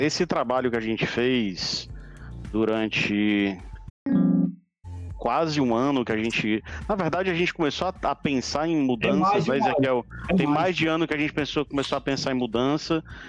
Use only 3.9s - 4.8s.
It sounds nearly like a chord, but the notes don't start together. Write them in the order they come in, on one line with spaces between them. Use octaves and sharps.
C#4 B3 G3 F3